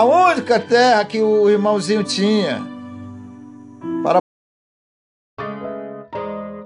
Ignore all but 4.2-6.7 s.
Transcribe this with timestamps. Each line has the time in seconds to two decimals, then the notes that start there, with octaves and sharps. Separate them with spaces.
5.38 C#3 G#3 A3 C#6 D6 A6
5.61 B4 E5
6.13 E2 G#3 C5 D5 A#5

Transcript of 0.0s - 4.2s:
única terra que o irmãozinho tinha para